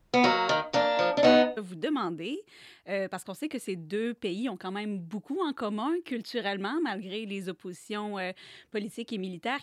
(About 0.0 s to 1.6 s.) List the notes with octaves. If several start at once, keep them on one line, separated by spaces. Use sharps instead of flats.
B3
D#2 F#3 A#3
D#3
F2 A#3 D4
F3
D4
D#2 B3 D#4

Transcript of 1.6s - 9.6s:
vous demander, euh, parce qu'on sait que ces deux pays ont quand même beaucoup en commun culturellement, malgré les oppositions euh, politiques et militaires